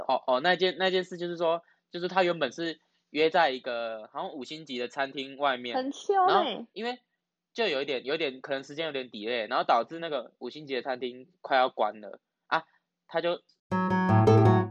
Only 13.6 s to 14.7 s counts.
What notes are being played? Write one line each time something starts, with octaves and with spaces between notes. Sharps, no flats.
F#3
F#3
A2
A2 A4
G4
F#3 F#4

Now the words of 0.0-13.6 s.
哦哦，那件那件事就是说，就是他原本是约在一个好像五星级的餐厅外面，很秋欸，因为。就有一点，有点可能时间有点 delay，然后导致那个五星级的餐厅快要关了啊，他就